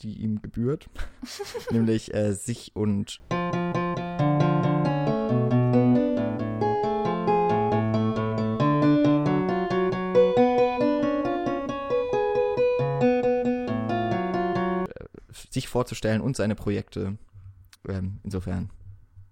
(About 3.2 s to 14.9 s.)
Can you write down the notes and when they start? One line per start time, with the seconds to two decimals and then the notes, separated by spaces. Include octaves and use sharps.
3.31 F3
3.53 F3
3.74 F3
3.97 F3
4.19 D3
4.40 F3
4.63 D3
4.85 C#4
5.07 A3
5.29 B2
5.51 B2
5.73 B3
5.95 D4
6.17 A2
6.39 A2
6.61 G#4
6.83 A3
7.05 F3
7.27 G#4
7.49 A2
7.72 A2
7.94 A3
8.16 A2
8.38 A3
8.60 D3
8.82 D4
9.04 D3
9.26 F#3
9.49 F4
9.70 F#3
9.92 F#3
10.15 B4
10.37 B3
10.58 B4
10.81 D4
11.03 C#4
11.25 F4
11.46 C#4
11.69 C#4
11.90 B4
12.13 G#4
12.35 B4
12.57 B4
12.79 C#3
13.01 B3
13.23 B3
13.45 B3
13.67 A2
13.89 F4
14.11 F#3
14.34 F4
14.55 F#3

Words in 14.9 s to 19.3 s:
äh, sich vorzustellen und seine Projekte. Ähm, insofern